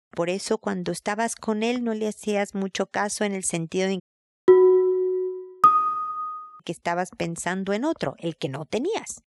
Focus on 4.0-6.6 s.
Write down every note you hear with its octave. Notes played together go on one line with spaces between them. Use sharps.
F#4
D#6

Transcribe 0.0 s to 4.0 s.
Por eso cuando estabas con él no le hacías mucho caso en el sentido en